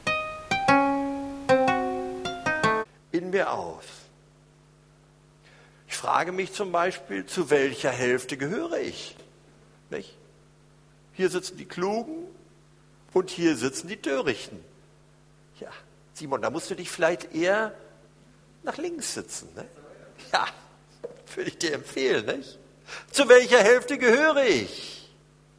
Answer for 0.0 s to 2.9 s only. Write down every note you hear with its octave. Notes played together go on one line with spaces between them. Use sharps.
D#5
G5
C#4
C4
F#4
F5
D#4
A3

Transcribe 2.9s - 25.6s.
in mir aus. Ich frage mich zum Beispiel, zu welcher Hälfte gehöre ich? Nicht? Hier sitzen die Klugen und hier sitzen die Törichten. Ja, Simon, da musst du dich vielleicht eher nach links sitzen. Ne? Ja, würde ich dir empfehlen, nicht? Zu welcher Hälfte gehöre ich?